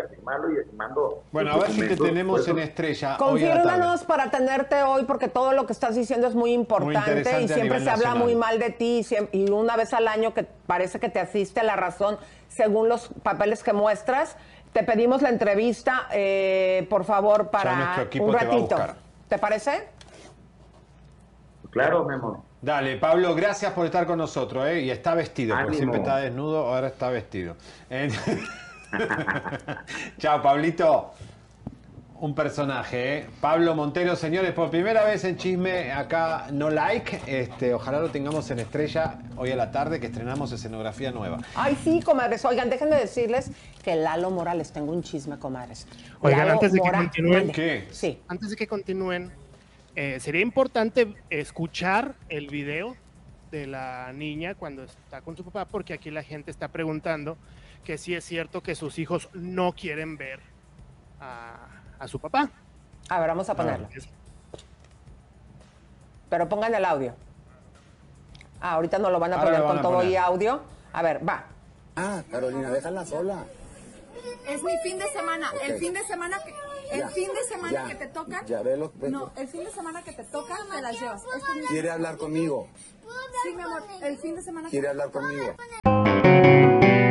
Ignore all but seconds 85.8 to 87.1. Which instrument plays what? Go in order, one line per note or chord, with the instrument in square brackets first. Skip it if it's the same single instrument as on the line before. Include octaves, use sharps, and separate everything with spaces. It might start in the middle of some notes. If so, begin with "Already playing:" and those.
[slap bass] G#2 [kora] C4
[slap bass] G2 [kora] A3
[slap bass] C#3 [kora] F#3
[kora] A2 [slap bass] C#3
[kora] B3
[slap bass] B2 [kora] G3